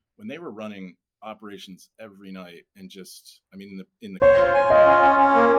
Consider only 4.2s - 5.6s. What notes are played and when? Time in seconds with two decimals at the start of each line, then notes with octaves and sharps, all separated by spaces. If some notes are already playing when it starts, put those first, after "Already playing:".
4.22 C5 C#5
4.38 F4
4.54 G#5
4.70 F4 D#5
4.86 C#4
5.02 C#4
5.19 C#4
5.35 A#3